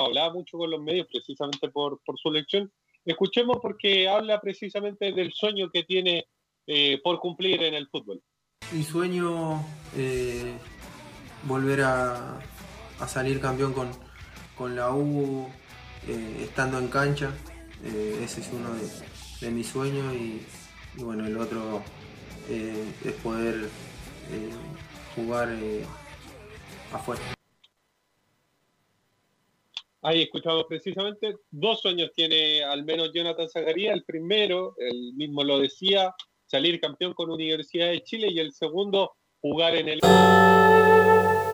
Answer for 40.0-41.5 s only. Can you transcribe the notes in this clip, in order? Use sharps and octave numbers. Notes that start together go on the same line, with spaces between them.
G2 F#3 A4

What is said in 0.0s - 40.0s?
hablaba mucho con los medios precisamente por, por su lección. Escuchemos porque habla precisamente del sueño que tiene eh, por cumplir en el fútbol. Mi sueño eh, volver a, a, salir campeón con, con la U eh, estando en cancha. Ese es uno de, de mis sueños y, y, bueno, el otro eh, es poder jugar afuera. Ahí escuchamos precisamente, dos sueños tiene al menos Jonathan Zagaría. El primero, él mismo lo decía, salir campeón con Universidad de Chile y el segundo, jugar en el